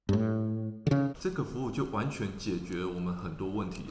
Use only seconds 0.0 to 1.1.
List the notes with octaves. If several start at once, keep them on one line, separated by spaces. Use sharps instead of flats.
G2
A2
D3
C#3